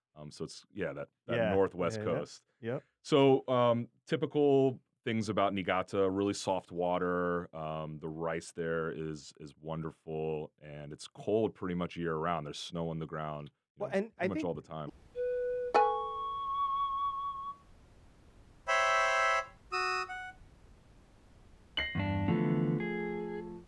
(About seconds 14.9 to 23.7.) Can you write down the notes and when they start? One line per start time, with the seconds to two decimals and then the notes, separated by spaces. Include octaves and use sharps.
15.14 B4
15.74 A4 B4 G#5 C#6
18.68 C5 C#5 E5 G5 B5 E6
19.72 F#4 D#6 E6
20.09 F#5
21.77 A#6 C7 F#7
21.95 E2 G2 D4
22.28 D3 E3 F3 A3 B3
22.80 G#4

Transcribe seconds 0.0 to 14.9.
Um, so it's yeah that that Yeah, northwest yeah, yeah. Yep. So um, typical things about Niigata: really soft water. Um, the rice there is is wonderful, and it's cold pretty much year round. There's snow on the ground. you Well, know, and I much think all the time.